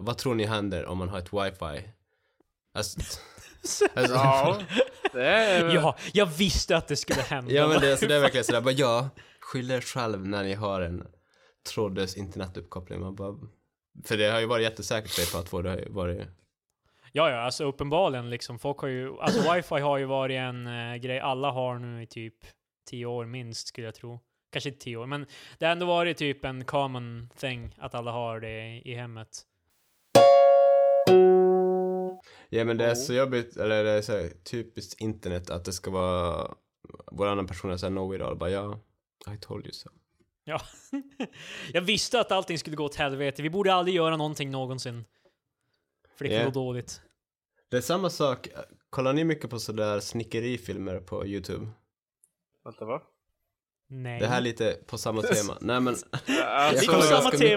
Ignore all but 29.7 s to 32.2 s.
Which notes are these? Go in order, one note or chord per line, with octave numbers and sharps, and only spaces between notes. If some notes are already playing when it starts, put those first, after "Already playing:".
C#5 F5
F#3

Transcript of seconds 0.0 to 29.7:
Vad tror ni händer om man har ett wifi? Alltså, alltså, Ja, det är... Ja, jag visste att det skulle hända. Ja men det, alltså, det är verkligen sådär bara ja, skyll er själv när ni har en trådlös internetuppkoppling. Man bara, för det har ju varit jättesäkert på att få det har ju varit Ja, ja, alltså uppenbarligen liksom. Folk har ju... Alltså wifi har ju varit en eh, grej alla har nu i typ 10 år minst, skulle jag tro. Kanske inte 10 år, men det har ändå varit typ en common thing att alla har det i hemmet.